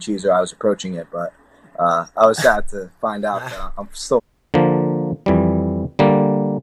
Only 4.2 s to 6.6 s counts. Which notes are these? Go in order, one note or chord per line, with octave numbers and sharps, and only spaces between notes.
D3 F3 A#3
F2 E3 G3
D3 G3 A#3